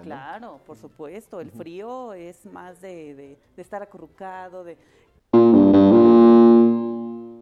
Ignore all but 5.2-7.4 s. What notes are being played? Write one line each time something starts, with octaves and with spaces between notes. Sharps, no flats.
A#2
G2
G2
A#2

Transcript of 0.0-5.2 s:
Ah, claro, por supuesto. El frío es más de, de, de, estar acurrucado, de